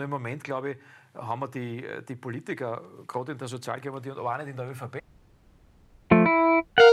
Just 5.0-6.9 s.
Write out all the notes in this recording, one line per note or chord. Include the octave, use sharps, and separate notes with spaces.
F3 A3
E4
A#4 F5 F#5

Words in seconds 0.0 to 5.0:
Nur im Moment, glaube ich, haben wir die, die Politiker, gerade in der Sozialdemokratie, aber auch nicht in der ÖVP